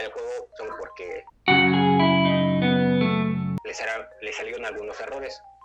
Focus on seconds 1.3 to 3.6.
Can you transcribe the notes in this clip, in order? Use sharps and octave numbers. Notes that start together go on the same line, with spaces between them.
F#2 C#3 F#3 F#4
G#4
E4
D#4
B3
A3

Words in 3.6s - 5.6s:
les salieron algunos errores.